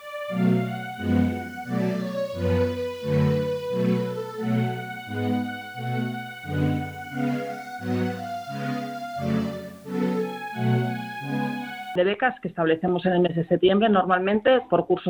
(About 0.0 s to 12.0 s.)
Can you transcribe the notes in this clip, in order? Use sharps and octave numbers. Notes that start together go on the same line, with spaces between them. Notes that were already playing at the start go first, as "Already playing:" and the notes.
Already playing: D5
B2 F#3 A3 F5
F#5
F#2 F3 G#3 B3
B2 F#3 A3 D5
C#5
F#2 F3 B3 B4
F#2 D3 F#3 A3
B2 F#3 A3 B4
A4
B2 F#3 A3 F#5
F#5
G#2 G#3 B3 F#5
F#5
B2 A3 F#5
F#2 D3 G#3 B3
C#3 G#3 B3 F5
F#5
G#2 F#3 B3 F#5
F5
C#3 G#3 B3
F2 C#3 F#3 A3 D5
C#3 F#3 B3 A4
G#5
B2 F#3 A3 F#5
G#5
C#3 G#3 B3 G#5
F#5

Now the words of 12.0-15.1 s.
de becas que establecemos en el mes de septiembre normalmente por curso